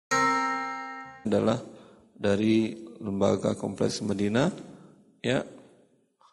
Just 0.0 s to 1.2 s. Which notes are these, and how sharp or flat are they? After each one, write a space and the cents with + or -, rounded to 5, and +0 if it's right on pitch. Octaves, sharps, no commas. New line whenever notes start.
C4 +20 A#4 +0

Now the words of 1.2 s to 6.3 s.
adalah dari lembaga kompleks Madinah, ya.